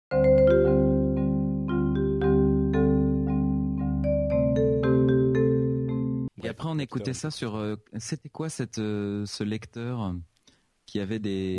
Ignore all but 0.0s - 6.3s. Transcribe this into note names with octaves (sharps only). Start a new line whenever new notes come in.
D2 D3 G3 C4 C5
C5
C5
F4
G4
D2 D3 G3 C4
D2 D3 G3 C4
D2 D3 G3 C4 F4
G4
D2 D3 G3 C4 G4
D2 D3 G3 C4 A4
D2 D3 G3 C4
D2 D3 G3 C4
D5
C3 A3 C4 D5
A4
C3 A3 C4 G4
G4
C3 A3 C4 A4
C3 A3 C4